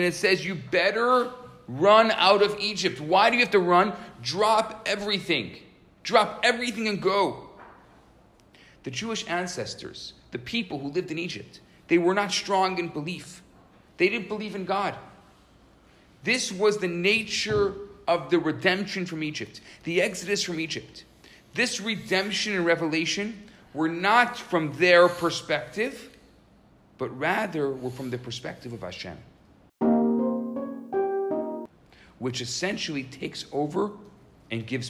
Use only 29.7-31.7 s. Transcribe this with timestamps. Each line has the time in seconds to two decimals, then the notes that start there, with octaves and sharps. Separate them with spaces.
29.81 A#3 C4 D#4 G4 A#4
30.18 C4 C5
30.56 C#4 C#5
30.93 G4 G5
31.30 A#3 C#4 D#4 F4 D#5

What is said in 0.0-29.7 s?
and it says, You better run out of Egypt. Why do you have to run? Drop everything. Drop everything and go. The Jewish ancestors, the people who lived in Egypt, they were not strong in belief. They didn't believe in God. This was the nature of the redemption from Egypt, the exodus from Egypt. This redemption and revelation were not from their perspective, but rather were from the perspective of Hashem,